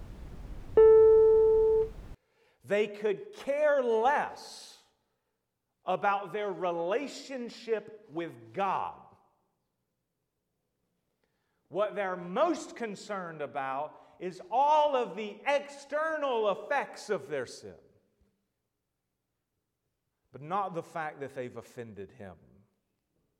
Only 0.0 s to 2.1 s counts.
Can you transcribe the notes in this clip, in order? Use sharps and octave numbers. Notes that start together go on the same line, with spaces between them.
A4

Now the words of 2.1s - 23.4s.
They could care less about their relationship with God. What they're most concerned about is all of the external effects of their sin but not the fact that they've offended him.